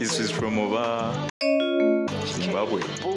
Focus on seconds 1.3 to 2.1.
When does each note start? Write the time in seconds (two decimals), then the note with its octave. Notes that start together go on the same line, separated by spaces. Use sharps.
1.41 C#4 C#5 D#5
1.60 F4
1.80 A3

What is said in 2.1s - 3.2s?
Zimbabwe.